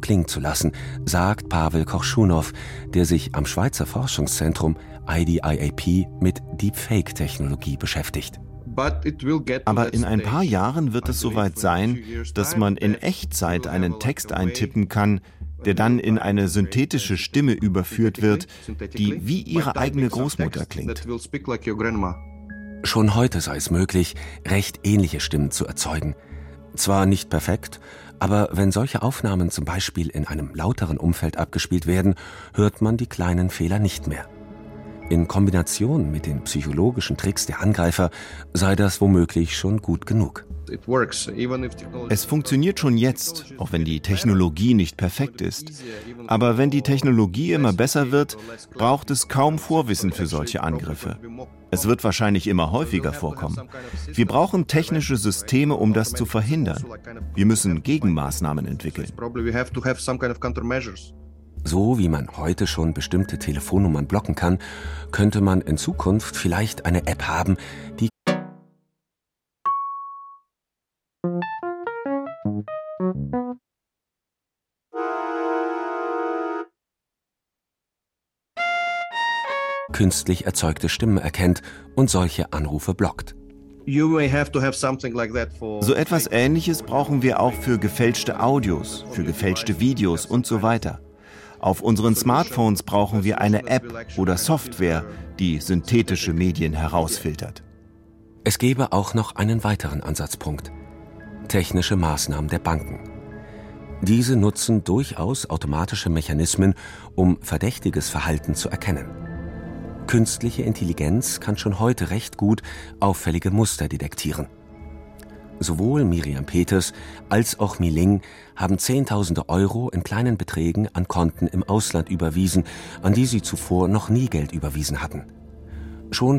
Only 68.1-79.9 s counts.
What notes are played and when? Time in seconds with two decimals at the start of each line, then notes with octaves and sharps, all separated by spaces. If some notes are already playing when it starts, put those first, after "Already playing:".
68.27 D#3 F#3 B3 C#5 D5
69.66 C#6
71.24 F3
71.42 A5
71.63 F4
71.87 A#4
72.06 C#4
72.26 E5
72.45 G#2
72.68 D#5
73.00 F#3
73.15 C#2
73.33 B3
74.95 E4 F4 G#4 A#4 F#5
78.57 F5
79.13 A#5
79.47 C#5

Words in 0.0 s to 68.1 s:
klingen zu lassen, sagt Pavel Kochschunow, der sich am Schweizer Forschungszentrum IDIAP mit Deepfake-Technologie beschäftigt. Aber in ein paar Jahren wird es soweit sein, dass man in Echtzeit einen Text eintippen kann, der dann in eine synthetische Stimme überführt wird, die wie ihre eigene Großmutter klingt. Schon heute sei es möglich, recht ähnliche Stimmen zu erzeugen. Zwar nicht perfekt, aber wenn solche Aufnahmen zum Beispiel in einem lauteren Umfeld abgespielt werden, hört man die kleinen Fehler nicht mehr. In Kombination mit den psychologischen Tricks der Angreifer sei das womöglich schon gut genug. Es funktioniert schon jetzt, auch wenn die Technologie nicht perfekt ist. Aber wenn die Technologie immer besser wird, braucht es kaum Vorwissen für solche Angriffe. Es wird wahrscheinlich immer häufiger vorkommen. Wir brauchen technische Systeme, um das zu verhindern. Wir müssen Gegenmaßnahmen entwickeln. So wie man heute schon bestimmte Telefonnummern blocken kann, könnte man in Zukunft vielleicht eine App haben, die